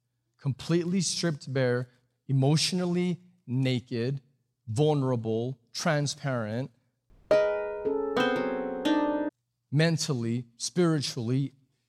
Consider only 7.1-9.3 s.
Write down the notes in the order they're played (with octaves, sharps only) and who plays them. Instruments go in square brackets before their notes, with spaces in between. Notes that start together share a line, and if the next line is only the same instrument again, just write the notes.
[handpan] G#4 [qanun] A#4 B4 [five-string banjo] D#5
[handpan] C#4 G#4 A4
[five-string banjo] B3 [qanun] C4 C5
[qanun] F#3
[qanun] D4 D#4 [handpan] A#4